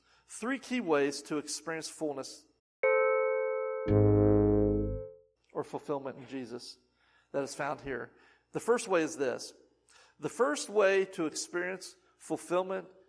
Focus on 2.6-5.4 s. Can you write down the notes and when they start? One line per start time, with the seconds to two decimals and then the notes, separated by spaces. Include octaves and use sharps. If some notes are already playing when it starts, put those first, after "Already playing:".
2.83 A4 C5 C#7
3.88 G#1 G#2